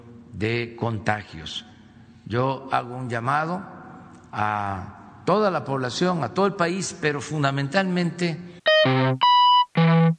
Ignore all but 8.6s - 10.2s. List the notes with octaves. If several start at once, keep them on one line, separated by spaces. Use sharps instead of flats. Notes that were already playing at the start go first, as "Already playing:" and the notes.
D#5
C3
B5
E3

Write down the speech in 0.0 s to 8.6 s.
de contagios. Yo hago un llamado a toda la población, a todo el país, pero fundamentalmente